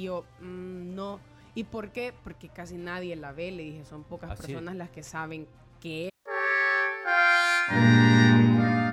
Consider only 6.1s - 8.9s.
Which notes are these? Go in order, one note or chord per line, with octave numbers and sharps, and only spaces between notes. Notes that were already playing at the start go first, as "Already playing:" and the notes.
G4 A4 C#5
F4 F5 G5
G2 A#2 G#3 D4 G5 A#5
D#4 D5 F5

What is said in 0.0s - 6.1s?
yo, "Mm, no. ¿Y por qué? Porque casi nadie la ve. Le dije, son pocas ¿Ah, personas las que saben qué